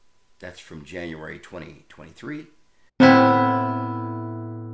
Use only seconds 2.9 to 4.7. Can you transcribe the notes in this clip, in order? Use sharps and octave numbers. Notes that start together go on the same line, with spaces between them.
A2 B3 C4 E4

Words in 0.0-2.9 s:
That's from January 2023